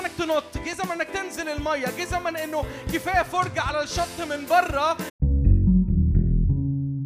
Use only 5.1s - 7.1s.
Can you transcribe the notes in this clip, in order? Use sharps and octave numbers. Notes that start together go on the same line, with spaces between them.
C#2
F#1
F#3
D#1
E1
C#3